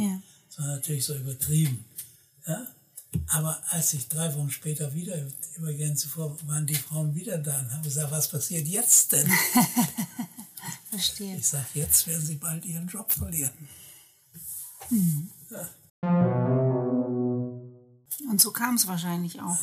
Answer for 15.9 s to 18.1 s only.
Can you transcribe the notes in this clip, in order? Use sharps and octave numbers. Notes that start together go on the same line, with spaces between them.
F3
B2
C3
B2
C3
B2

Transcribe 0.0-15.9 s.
Ja. Das war natürlich so übertrieben. Ja? Aber als ich drei Wochen später wieder über Grenze vor, waren die Frauen wieder da und haben gesagt, was passiert jetzt denn? Verstehe. Ich sage, jetzt werden sie bald ihren Job verlieren. Mhm. Ja.